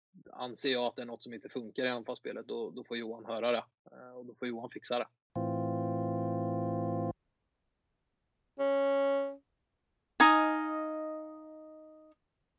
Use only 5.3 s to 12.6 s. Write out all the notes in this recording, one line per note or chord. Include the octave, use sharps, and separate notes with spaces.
A2 E3 C4 F4
C#4
D#4 D#5 F5 G#5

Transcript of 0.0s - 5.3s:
anser jag att det är något som inte funkar i anfallsspelet, då, då får Johan höra det eh, och då får Johan fixa det.